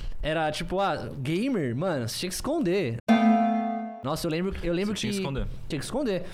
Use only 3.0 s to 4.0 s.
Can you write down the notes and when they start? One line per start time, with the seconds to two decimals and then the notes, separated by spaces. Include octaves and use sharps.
3.08 A3 B3 F5 G5